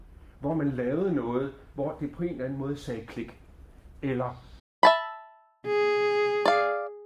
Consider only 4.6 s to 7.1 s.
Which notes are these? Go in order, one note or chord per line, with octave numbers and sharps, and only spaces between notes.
E5 A5 B5
G#4
D5 F5